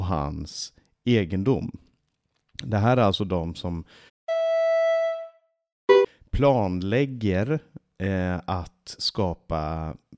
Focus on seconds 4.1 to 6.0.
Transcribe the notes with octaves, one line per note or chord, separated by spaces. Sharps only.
E5
G4 B4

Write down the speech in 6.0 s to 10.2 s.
planlägger eh, att skapa